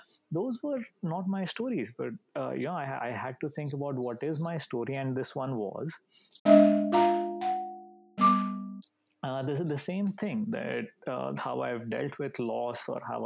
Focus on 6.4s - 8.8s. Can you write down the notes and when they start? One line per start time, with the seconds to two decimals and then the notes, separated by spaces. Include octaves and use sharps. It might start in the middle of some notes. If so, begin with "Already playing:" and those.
6.45 G#3 B3 D4 D#5 E5
6.92 F4 F5 A#5
7.41 F#5
8.18 G3 B3 D6